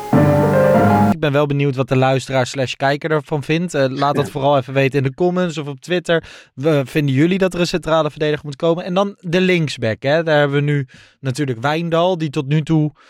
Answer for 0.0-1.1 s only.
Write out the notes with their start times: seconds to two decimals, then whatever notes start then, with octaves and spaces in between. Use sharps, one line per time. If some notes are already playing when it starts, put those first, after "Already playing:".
Already playing: G#4
0.13 G2 D3 G3 D4
0.43 A#4
0.53 C5
0.64 D5
0.74 G#2 G3 A#3 F5
0.90 G#5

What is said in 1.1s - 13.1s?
Ik ben wel benieuwd wat de luisteraar slash kijker ervan vindt. Eh, laat dat vooral even weten in de comments of op Twitter. We, vinden jullie dat er een centrale verdediger moet komen? En dan de linksback. Hè? Daar hebben we nu natuurlijk Wijndal, die tot nu toe